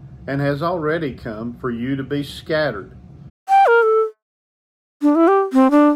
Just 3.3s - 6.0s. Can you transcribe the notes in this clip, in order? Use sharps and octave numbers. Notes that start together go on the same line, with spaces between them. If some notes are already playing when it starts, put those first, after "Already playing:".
G5
A#4
A4
D4
E4
G4
C4
D4